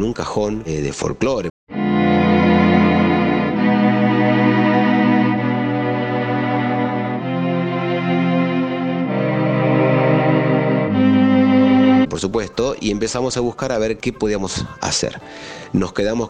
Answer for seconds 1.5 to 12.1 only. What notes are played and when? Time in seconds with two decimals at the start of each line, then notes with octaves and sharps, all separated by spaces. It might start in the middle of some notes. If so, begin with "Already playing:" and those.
1.71 F2 D3 G#3 B3 F4
3.55 B2 G#3 B3 D#4
5.39 B2 G#3 B3 D4
7.24 C3 F3 C4 F4
9.08 C3 D#3 G3
10.92 G#2 G3 C4